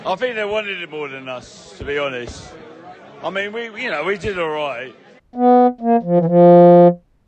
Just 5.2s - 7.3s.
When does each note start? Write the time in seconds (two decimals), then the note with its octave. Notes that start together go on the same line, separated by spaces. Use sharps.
5.36 B3
5.81 A#3
6.03 F3
6.17 E3
6.25 F3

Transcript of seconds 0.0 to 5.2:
I think they wanted it more than us, to be honest. I mean, we you know we did all right.